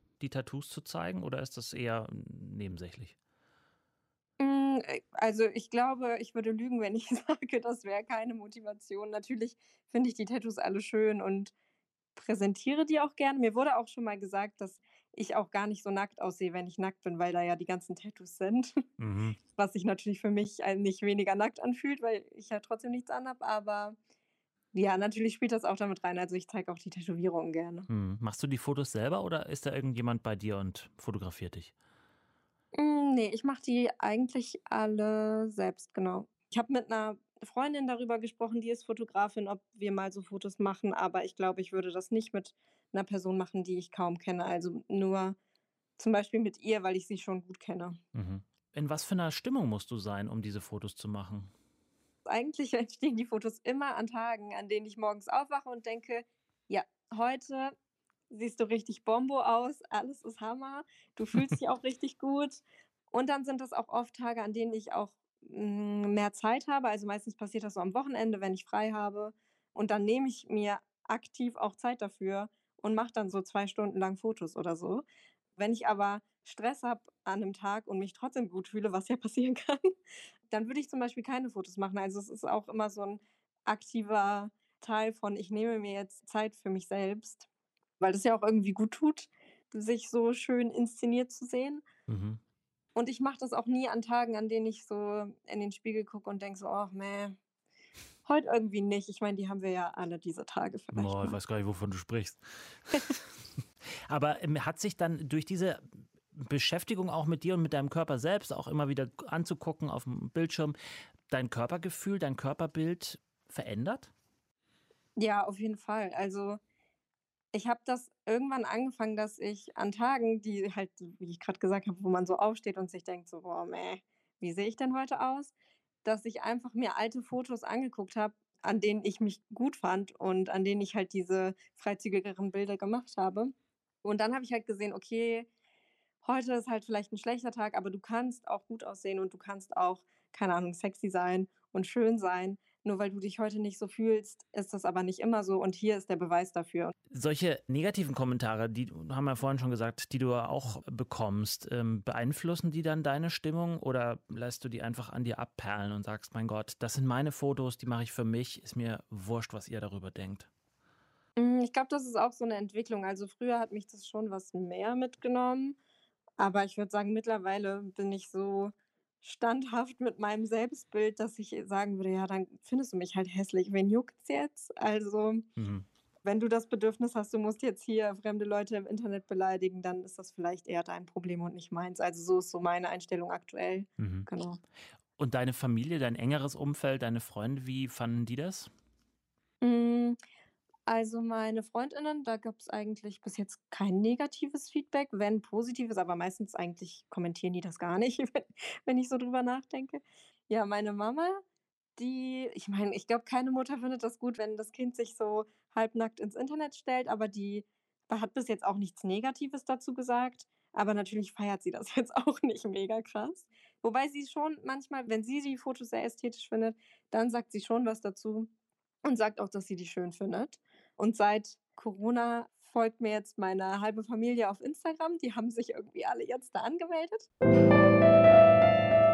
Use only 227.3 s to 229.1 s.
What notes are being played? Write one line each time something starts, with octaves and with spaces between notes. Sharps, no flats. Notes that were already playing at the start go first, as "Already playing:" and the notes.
A2 E3 G3 B3 C5
D5
E5
E5
F5
F5
E5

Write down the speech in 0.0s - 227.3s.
die Tattoos zu zeigen oder ist das eher nebensächlich? Mm, also ich glaube, ich würde lügen, wenn ich sage, das wäre keine Motivation. Natürlich finde ich die Tattoos alle schön und präsentiere die auch gerne. Mir wurde auch schon mal gesagt, dass ich auch gar nicht so nackt aussehe, wenn ich nackt bin, weil da ja die ganzen Tattoos sind. Mhm. Was sich natürlich für mich nicht weniger nackt anfühlt, weil ich ja trotzdem nichts anhabe. Aber ja, natürlich spielt das auch damit rein. Also ich zeige auch die Tätowierungen gerne. Hm. Machst du die Fotos selber oder ist da irgendjemand bei dir und fotografiert dich? Mm, nee, ich mache die eigentlich alle selbst, genau. Ich habe mit einer Freundin darüber gesprochen, die ist Fotografin, ob wir mal so Fotos machen, aber ich glaube, ich würde das nicht mit einer Person machen, die ich kaum kenne. Also nur zum Beispiel mit ihr, weil ich sie schon gut kenne. Mhm. In was für einer Stimmung musst du sein, um diese Fotos zu machen? Eigentlich entstehen die Fotos immer an Tagen, an denen ich morgens aufwache und denke, ja, heute siehst du richtig Bombo aus, alles ist Hammer, du fühlst dich auch richtig gut. Und dann sind das auch oft Tage, an denen ich auch mm, mehr Zeit habe. Also meistens passiert das so am Wochenende, wenn ich frei habe. Und dann nehme ich mir aktiv auch Zeit dafür und mache dann so zwei Stunden lang Fotos oder so. Wenn ich aber Stress habe an einem Tag und mich trotzdem gut fühle, was ja passieren kann, dann würde ich zum Beispiel keine Fotos machen. Also es ist auch immer so ein aktiver Teil von, ich nehme mir jetzt Zeit für mich selbst, weil das ja auch irgendwie gut tut, sich so schön inszeniert zu sehen. Mhm. Und ich mache das auch nie an Tagen, an denen ich so in den Spiegel gucke und denke so, ach meh, heute irgendwie nicht. Ich meine, die haben wir ja alle diese Tage vielleicht. Boah, ich weiß gar nicht, wovon du sprichst. Aber ähm, hat sich dann durch diese Beschäftigung auch mit dir und mit deinem Körper selbst auch immer wieder anzugucken auf dem Bildschirm, dein Körpergefühl, dein Körperbild verändert? Ja, auf jeden Fall. Also ich habe das irgendwann angefangen, dass ich an Tagen, die halt, wie ich gerade gesagt habe, wo man so aufsteht und sich denkt, so, boah, meh, wie sehe ich denn heute aus? Dass ich einfach mir alte Fotos angeguckt habe, an denen ich mich gut fand und an denen ich halt diese freizügigeren Bilder gemacht habe. Und dann habe ich halt gesehen, okay, heute ist halt vielleicht ein schlechter Tag, aber du kannst auch gut aussehen und du kannst auch, keine Ahnung, sexy sein und schön sein. Nur weil du dich heute nicht so fühlst, ist das aber nicht immer so und hier ist der Beweis dafür. Solche negativen Kommentare, die haben wir vorhin schon gesagt, die du auch bekommst, ähm, beeinflussen die dann deine Stimmung oder lässt du die einfach an dir abperlen und sagst, mein Gott, das sind meine Fotos, die mache ich für mich, ist mir wurscht, was ihr darüber denkt? Mm, ich glaube, das ist auch so eine Entwicklung. Also früher hat mich das schon was mehr mitgenommen, aber ich würde sagen, mittlerweile bin ich so standhaft mit meinem Selbstbild, dass ich sagen würde, ja, dann findest du mich halt hässlich. Wen juckt's jetzt? Also, mhm. wenn du das Bedürfnis hast, du musst jetzt hier fremde Leute im Internet beleidigen, dann ist das vielleicht eher dein Problem und nicht meins. Also so ist so meine Einstellung aktuell. Mhm. Genau. Und deine Familie, dein engeres Umfeld, deine Freunde, wie fanden die das? Mhm. Also meine Freundinnen, da gab es eigentlich bis jetzt kein negatives Feedback, wenn positives, aber meistens eigentlich kommentieren die das gar nicht, wenn, wenn ich so drüber nachdenke. Ja, meine Mama, die, ich meine, ich glaube, keine Mutter findet das gut, wenn das Kind sich so halbnackt ins Internet stellt, aber die hat bis jetzt auch nichts Negatives dazu gesagt. Aber natürlich feiert sie das jetzt auch nicht mega krass. Wobei sie schon manchmal, wenn sie die Fotos sehr ästhetisch findet, dann sagt sie schon was dazu und sagt auch, dass sie die schön findet. Und seit Corona folgt mir jetzt meine halbe Familie auf Instagram. Die haben sich irgendwie alle jetzt da angemeldet.